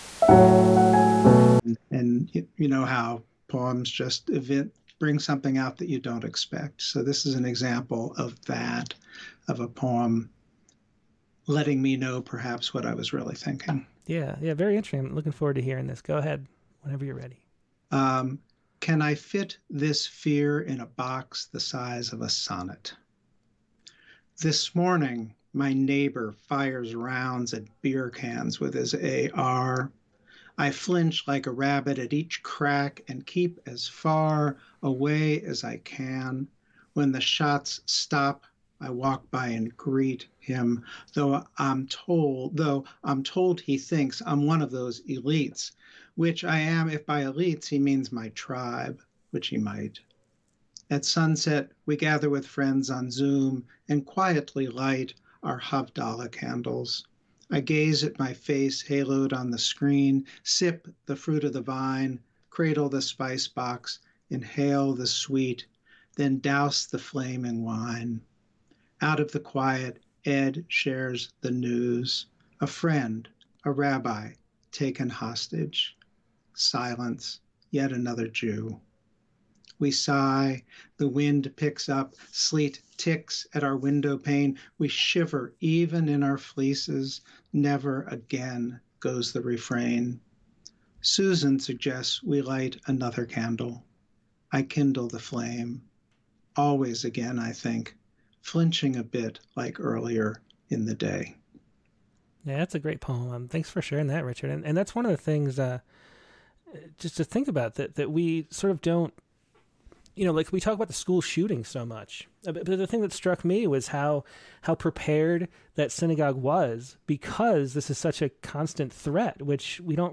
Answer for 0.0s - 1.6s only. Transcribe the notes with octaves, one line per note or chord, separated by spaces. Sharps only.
E5
A2 F#3 A3 F#5
F#5
G#5
B2 F#3 A3 G#5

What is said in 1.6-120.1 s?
And, and you, you know how poems just event bring something out that you don't expect. So this is an example of that of a poem letting me know perhaps what I was really thinking. Yeah, yeah, very interesting. I'm looking forward to hearing this. Go ahead whenever you're ready. Um, can I fit this fear in a box the size of a sonnet? This morning, my neighbor fires rounds at beer cans with his AR. I flinch like a rabbit at each crack and keep as far away as I can. When the shots stop, I walk by and greet him, though I'm told though I'm told he thinks I'm one of those elites, which I am if by elites he means my tribe, which he might. At sunset, we gather with friends on Zoom and quietly light our Havdalah candles. I gaze at my face haloed on the screen, sip the fruit of the vine, cradle the spice box, inhale the sweet, then douse the flame in wine. Out of the quiet, Ed shares the news. A friend, a rabbi, taken hostage. Silence, yet another Jew. We sigh, the wind picks up, sleet ticks at our window pane. We shiver even in our fleeces. Never again goes the refrain. Susan suggests we light another candle. I kindle the flame. Always again, I think, flinching a bit like earlier in the day. Yeah, that's a great poem. Um, thanks for sharing that, Richard. And, and that's one of the things, uh, just to think about that, that we sort of don't, you know, like we talk about the school shooting so much. Uh, but, but the thing that struck me was how how prepared that synagogue was because this is such a constant threat, which we don't